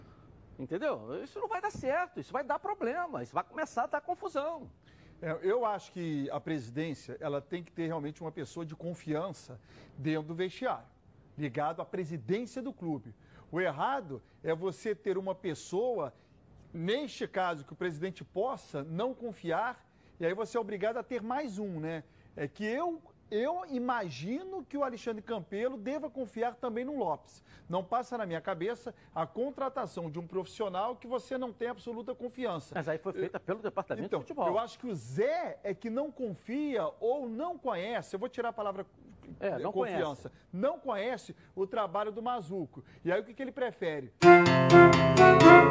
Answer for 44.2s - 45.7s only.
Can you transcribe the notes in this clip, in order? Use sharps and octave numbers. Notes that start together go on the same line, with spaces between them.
F3 F4
C3
E2 F4
C3
A3 F#4
C#3 E4
F4